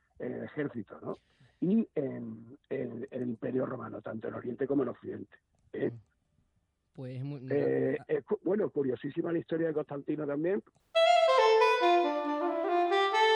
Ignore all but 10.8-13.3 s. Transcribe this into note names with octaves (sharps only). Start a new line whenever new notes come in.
E5
F5
E5
C5
A4
B4
F4
D4
D4
F4
E4
G4
F4
G4
A4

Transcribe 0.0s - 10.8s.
el ejército, ¿no? Y en, el Imperio Romano, tanto en Oriente como en Occidente. ¿eh? Pues muy... Eh, bueno, curiosísima la historia de Constantino también,